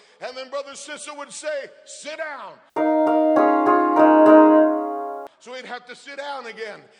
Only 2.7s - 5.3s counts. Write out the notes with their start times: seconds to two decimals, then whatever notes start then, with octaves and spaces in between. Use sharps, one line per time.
2.76 D#4 A#4 F5
3.06 D#4 A#4 F5
3.36 C#4 F4 G#4
3.66 C#4 F4 G#4
3.96 G#3 D#4 A#4
4.26 G#3 D#4 A#4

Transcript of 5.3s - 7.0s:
So he'd have to sit down again.